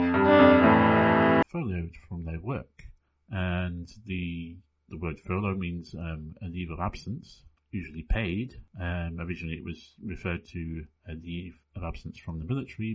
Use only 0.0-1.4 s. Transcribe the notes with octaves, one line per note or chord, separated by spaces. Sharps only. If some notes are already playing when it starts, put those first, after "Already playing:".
Already playing: F2
G2
D4
F2
A2 E3